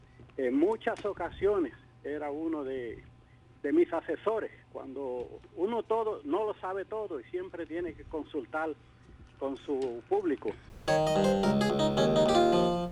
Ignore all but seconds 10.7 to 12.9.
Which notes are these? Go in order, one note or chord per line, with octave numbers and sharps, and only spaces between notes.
D#3 C#5
D#5
G2
C5
C#2 A#4
G#4
C#2
D#4
D#2 C#4
D#4
D#2 G4
F4
F3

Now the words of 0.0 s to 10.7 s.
en muchas ocasiones era uno de, de mis asesores. Cuando uno todo no lo sabe todo y siempre tiene que consultar con su público.